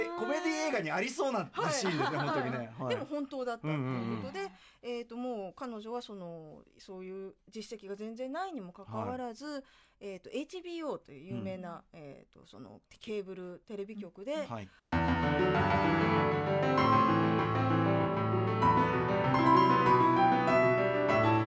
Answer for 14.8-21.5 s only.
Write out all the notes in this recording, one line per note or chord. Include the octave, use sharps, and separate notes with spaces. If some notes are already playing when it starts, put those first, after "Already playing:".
E2
E2
D3
F#3
G2
G2
E3
A3
D3
D3
G3
C4
A2 C6
A2
E3
A3
A2
C4
E3
G3
A2
A2
F#3
A3
E2 B5
B3
B2
G3
C3
E4 C6
B5
F#3 C6
B3
B2 B5
E4
F#3 G5
B3
B2 E5
B2
G3
D4
A2 E5
E4 A5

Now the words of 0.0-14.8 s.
え、コメディ映画にありそうなシーンですね、本当にね。はい。でも本当だったということで、うんうんえー、ともう彼女はそのそういう実績が全然ないにもかかわらず、えー、と HBO という有名な、えー、とそのケーブルテレビ局で、はい。